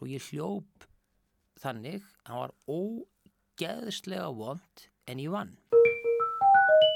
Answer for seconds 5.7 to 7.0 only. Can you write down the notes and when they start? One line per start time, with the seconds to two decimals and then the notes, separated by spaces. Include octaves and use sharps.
5.72 A#4
5.85 D7
6.04 A#4
6.20 E6
6.41 G5
6.54 F#6
6.69 D#5
6.82 F#7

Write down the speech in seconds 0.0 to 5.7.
Svo ég hljóp þannig, hann var ógeðslega vond en ég vann